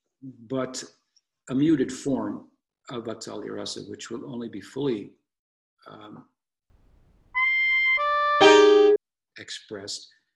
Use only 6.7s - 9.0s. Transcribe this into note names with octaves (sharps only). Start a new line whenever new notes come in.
C6
D5
D#4 G4 G#4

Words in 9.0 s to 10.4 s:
expressed